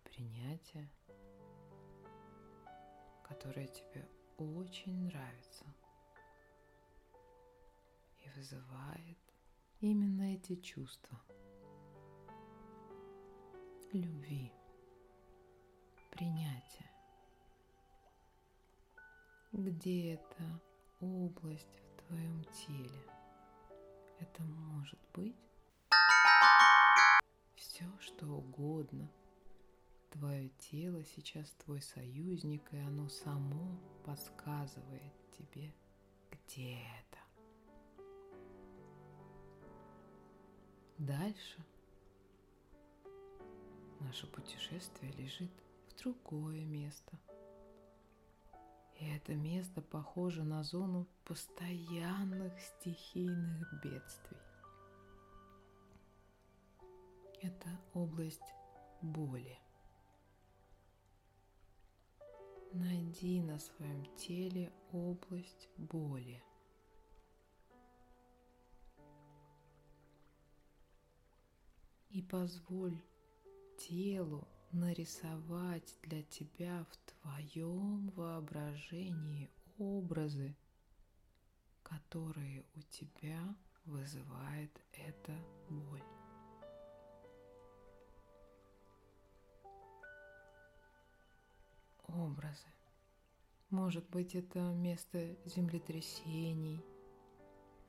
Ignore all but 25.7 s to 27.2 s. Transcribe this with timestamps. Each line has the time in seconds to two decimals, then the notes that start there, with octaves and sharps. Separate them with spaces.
25.92 A5 D#6 F6 G6 A6 A#6
26.09 B5 F6 C#7
26.25 G#5 A#5 B5 E6 G6 A#6
26.41 G#5 C6 D6 F#6 A6
26.59 C6 C#6 F#6 A#6 C#7 G7
26.96 E6 F#6 G#6 B6 C#7 D7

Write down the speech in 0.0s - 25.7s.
принятия, которая тебе очень нравится и вызывает именно эти чувства любви, принятия. Где эта область в твоем теле? Это может быть